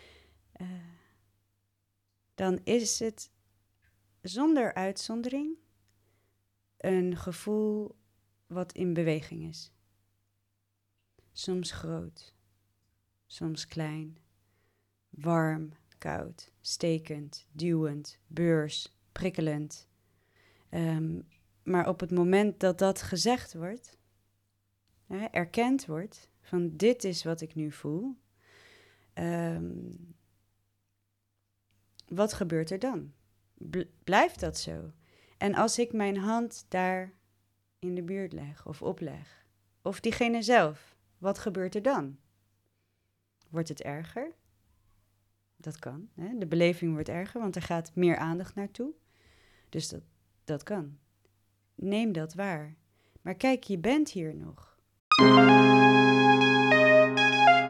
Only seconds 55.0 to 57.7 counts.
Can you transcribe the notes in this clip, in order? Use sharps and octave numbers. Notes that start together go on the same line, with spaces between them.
D#6
C3 G#3 C4 C6
F5
G#5
G#5
D#5
G#5
G#5
F5